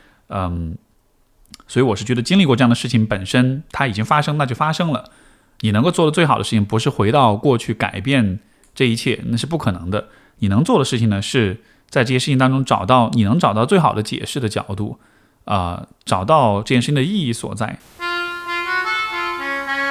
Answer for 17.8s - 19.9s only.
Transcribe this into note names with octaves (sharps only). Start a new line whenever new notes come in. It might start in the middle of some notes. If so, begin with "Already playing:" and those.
F4
F4
F#4
A4
F4
C#4
C#4